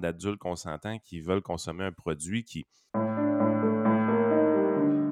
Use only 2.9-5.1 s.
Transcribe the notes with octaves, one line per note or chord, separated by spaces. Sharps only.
A2
D4
A2
A3
A2
A#3
D#4
G3
D3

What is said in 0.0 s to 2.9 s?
d'adultes consentants qui veulent consommer un produit qui,